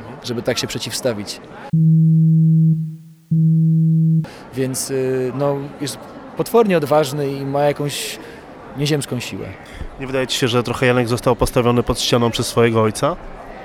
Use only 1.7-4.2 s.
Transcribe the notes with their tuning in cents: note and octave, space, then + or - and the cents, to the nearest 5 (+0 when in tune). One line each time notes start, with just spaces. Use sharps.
E3 -45
E3 -40